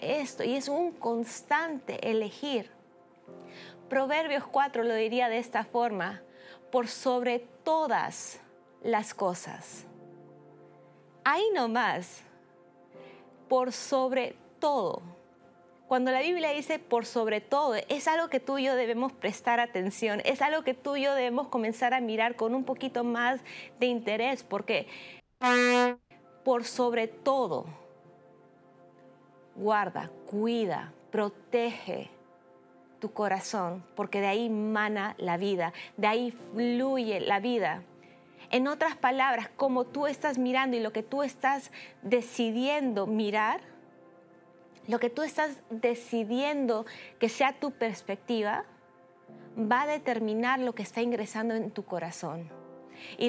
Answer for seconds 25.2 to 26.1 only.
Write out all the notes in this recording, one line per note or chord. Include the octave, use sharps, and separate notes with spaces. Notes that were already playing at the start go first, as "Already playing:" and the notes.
B3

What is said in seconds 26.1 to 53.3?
por sobre todo, guarda, cuida, protege tu corazón, porque de ahí mana la vida, de ahí fluye la vida. En otras palabras, como tú estás mirando y lo que tú estás decidiendo mirar, lo que tú estás decidiendo que sea tu perspectiva va a determinar lo que está ingresando en tu corazón. Y